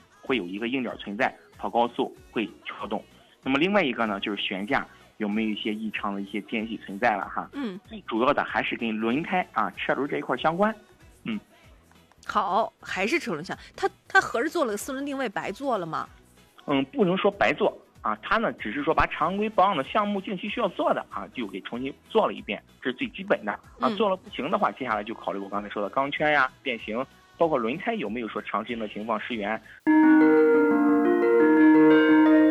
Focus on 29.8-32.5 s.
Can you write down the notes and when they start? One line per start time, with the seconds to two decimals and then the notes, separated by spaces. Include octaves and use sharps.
29.87 D#4
30.03 C4
30.21 A#4
30.37 A#4
30.54 D4
30.71 A#3
30.89 A#3
31.05 F4
31.22 A#4
31.40 D#4
31.57 D#4
31.75 A#4
31.90 C5
32.09 D#4
32.26 D#5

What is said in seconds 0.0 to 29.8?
会有一个硬点存在，跑高速会跳动。那么另外一个呢，就是悬架有没有一些异常的一些间隙存在了哈。嗯，最主要的还是跟轮胎啊车轮这一块相关。嗯好，还是车轮相，它它合着做了个四轮定位，白做了吗？嗯，不能说白做啊，它呢只是说把常规保养的项目近期需要做的啊，就给重新做了一遍，这是最基本的啊嗯。做了不行的话，接下来就考虑我刚才说的钢圈呀、变形，包括轮胎有没有说长时间的停放失圆，